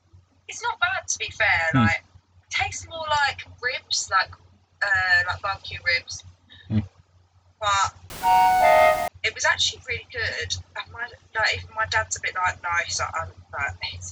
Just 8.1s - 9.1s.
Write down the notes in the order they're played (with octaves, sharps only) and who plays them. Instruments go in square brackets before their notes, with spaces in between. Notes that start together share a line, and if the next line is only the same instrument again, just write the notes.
[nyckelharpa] F#5 [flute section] A#5
[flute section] D#5 F5 A5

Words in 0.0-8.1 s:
it's not bad to be fair. Hmm. Like it tastes more like ribs, like uh, like barbecue ribs. Hmm. But